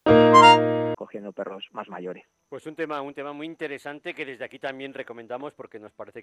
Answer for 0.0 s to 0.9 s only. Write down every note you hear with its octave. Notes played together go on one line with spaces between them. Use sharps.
A#2 A#3 D#4
C6
F5 A#5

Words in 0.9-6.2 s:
cogiendo perros más mayores. Pues un tema, un tema muy interesante que desde aquí también recomendamos porque nos parece